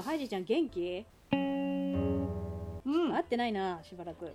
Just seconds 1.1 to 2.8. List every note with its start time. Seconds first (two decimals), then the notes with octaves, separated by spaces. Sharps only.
1.33 F#3 C#4
1.93 E2 G2